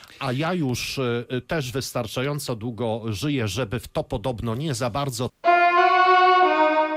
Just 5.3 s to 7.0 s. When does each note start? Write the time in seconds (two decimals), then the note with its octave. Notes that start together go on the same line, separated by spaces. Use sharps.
5.45 F4
5.77 F#4
6.45 D#4